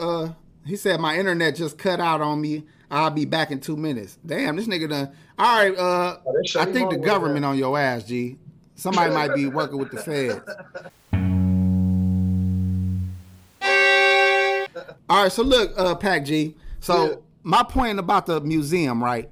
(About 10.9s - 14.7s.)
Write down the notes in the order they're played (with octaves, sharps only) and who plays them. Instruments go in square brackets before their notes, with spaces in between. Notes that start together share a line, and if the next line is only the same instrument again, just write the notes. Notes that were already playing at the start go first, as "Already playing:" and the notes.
[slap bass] F#2 F#3
[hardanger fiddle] G4 C#5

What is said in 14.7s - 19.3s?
All right, so look, uh, Pac G. So Yeah. my point about the museum, right?